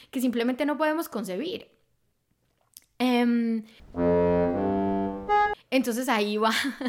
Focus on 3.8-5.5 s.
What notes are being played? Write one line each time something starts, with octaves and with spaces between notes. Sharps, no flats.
F2
G2
G#4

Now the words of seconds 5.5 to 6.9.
entonces ahí va,